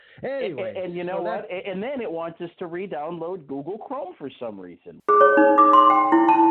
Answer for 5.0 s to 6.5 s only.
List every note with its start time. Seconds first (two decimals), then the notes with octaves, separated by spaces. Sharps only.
5.09 G#4
5.21 C#5
5.37 D#4
5.58 D6
5.73 C6
5.90 G5
6.12 E4
6.28 A5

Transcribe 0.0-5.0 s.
Anyway, and, and you know so what? And then it wants us to re-download Google Chrome for some reason.